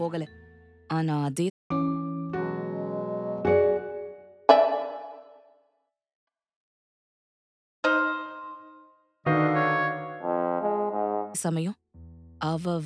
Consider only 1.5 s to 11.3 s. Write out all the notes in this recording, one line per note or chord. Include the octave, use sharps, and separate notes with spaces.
E3 C#4 D6
B2 F#3 G#3 F#4
F#4 G#4 D5 C#7
D5 E5 G#5
D#4 C5 F6
D3 D#3 F#4 B4 D#5 F5
C#5
F2
G#3
G#2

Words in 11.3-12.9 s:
சமயம் அவ